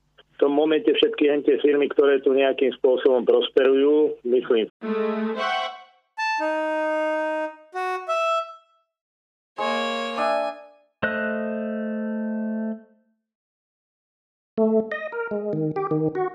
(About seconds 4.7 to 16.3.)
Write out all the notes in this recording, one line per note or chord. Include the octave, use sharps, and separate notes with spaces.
G#3 A3
C5 E5 F#5 G5 C#6
A5
D#4
F#4
E5
G#3 A#3 C#5
D4 E5 G#5 D#6
A3 C5 D#5 F#6
A3
D#5
A#4
G#3
D#3
G4
D#3
F#4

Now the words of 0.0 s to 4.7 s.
tom momente všetky tie firmy, ktoré tu nejakým spôsobom prosperujú, myslím